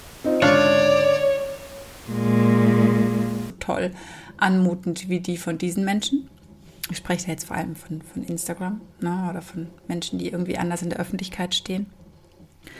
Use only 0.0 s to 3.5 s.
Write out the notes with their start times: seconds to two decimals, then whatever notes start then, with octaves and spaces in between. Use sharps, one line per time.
0.24 C4 D#4 F4
0.42 C#2 G#2 D3 D4 F4 C#5 D5
2.11 A#2 G#3